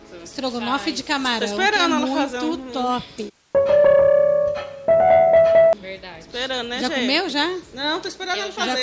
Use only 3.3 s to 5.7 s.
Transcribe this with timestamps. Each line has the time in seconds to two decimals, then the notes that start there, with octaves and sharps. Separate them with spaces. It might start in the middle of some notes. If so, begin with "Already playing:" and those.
3.55 C#5
3.69 D5
3.84 C#5
3.99 D5
4.88 E5
5.00 F#5
5.10 E5
5.33 E5
5.55 E5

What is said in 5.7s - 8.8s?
Verdade. Esperando, né, Já gente? comeu, já? Não, tô esperando Eu ela já fazer.